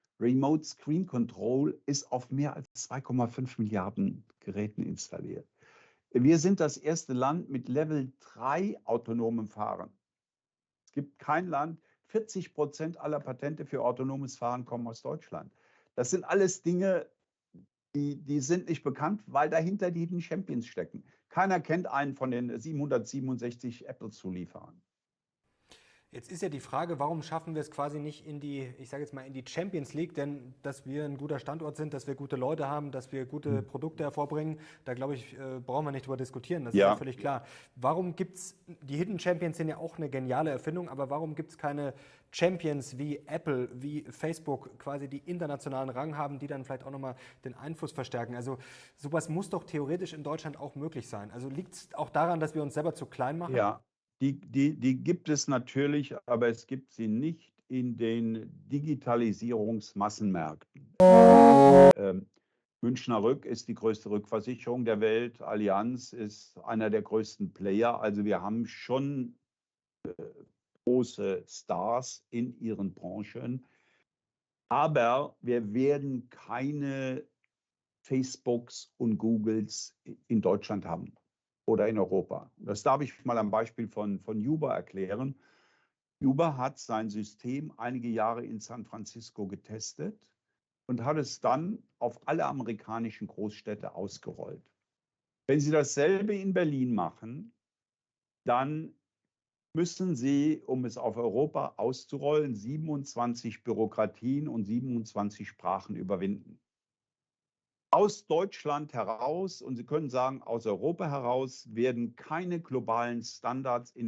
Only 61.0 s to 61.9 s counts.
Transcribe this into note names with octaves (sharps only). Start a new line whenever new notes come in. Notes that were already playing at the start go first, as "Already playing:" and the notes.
Already playing: F#3
A#3
C#4
C#3
F#3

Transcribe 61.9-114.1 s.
Ähm, Münchner Rück ist die größte Rückversicherung der Welt. Allianz ist einer der größten Player. Also wir haben schon äh, große Stars in ihren Branchen. Aber wir werden keine Facebooks und Googles in Deutschland haben oder in Europa. Das darf ich mal am Beispiel von, von Uber erklären. Uber hat sein System einige Jahre in San Francisco getestet und hat es dann auf alle amerikanischen Großstädte ausgerollt. Wenn Sie dasselbe in Berlin machen, dann müssen Sie, um es auf Europa auszurollen, 27 Bürokratien und 27 Sprachen überwinden. Aus Deutschland heraus und Sie können sagen, aus Europa heraus werden keine globalen Standards in